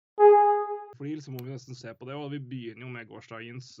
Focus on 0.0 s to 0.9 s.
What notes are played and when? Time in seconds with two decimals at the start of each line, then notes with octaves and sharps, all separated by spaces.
0.19 G#4